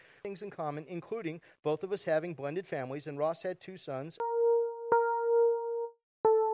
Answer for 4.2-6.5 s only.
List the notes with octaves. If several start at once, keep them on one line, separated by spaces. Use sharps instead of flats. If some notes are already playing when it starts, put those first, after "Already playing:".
Already playing: A#4
A#4
A4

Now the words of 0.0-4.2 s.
Things in common, including both of us having blended families, and Ross had two sons,